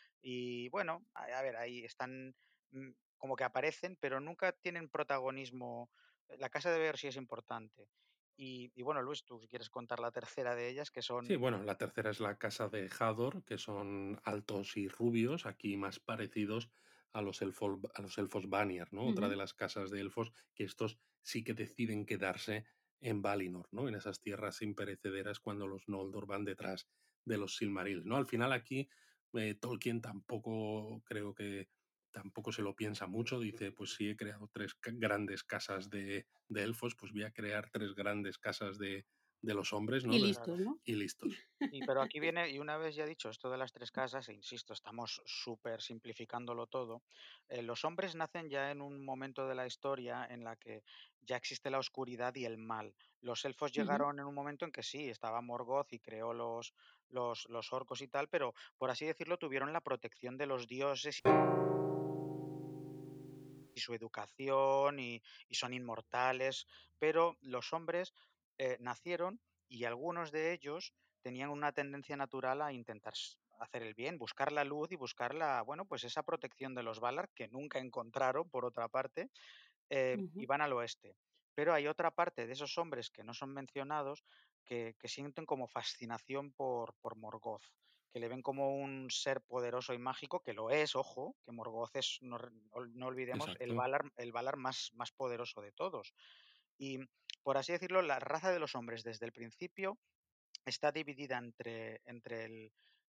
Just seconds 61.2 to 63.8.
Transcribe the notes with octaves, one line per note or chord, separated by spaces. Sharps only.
C3 D#3 F#3